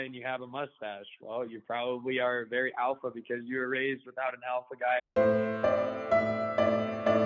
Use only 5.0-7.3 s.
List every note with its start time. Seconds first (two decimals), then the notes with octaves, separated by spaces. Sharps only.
5.16 A2 C5
5.63 C4 D5
6.11 A2 E5
6.58 A2 D5
7.06 A2 D5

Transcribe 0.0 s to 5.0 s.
and you have a mustache. Well, you probably are very alpha because you were raised without an alpha guy